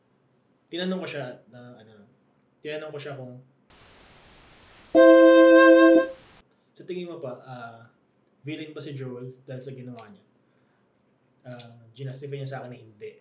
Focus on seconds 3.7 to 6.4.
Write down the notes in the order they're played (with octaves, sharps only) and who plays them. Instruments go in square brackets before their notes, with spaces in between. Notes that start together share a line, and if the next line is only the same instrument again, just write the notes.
[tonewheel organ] E4 [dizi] C5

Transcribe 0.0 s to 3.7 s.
Tinanong ko siya na ano, tinanong ko siya kung